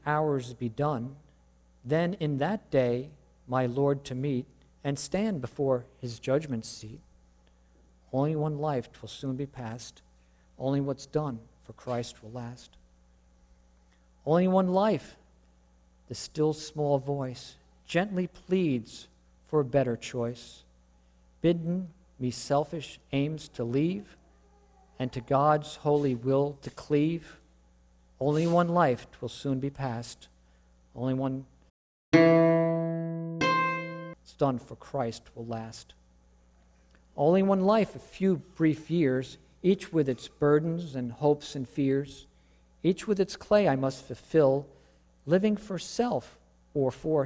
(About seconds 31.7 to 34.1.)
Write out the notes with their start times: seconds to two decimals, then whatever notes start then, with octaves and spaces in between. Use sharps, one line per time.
32.13 E3
33.41 C5 C6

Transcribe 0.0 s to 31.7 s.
hours be done. Then in that day, my Lord to meet and stand before his judgment seat. Only one life will soon be past. Only what's done for Christ will last. Only one life, the still small voice gently pleads for a better choice. Bidden me selfish aims to leave and to God's holy will to cleave. Only one life will soon be past. Only one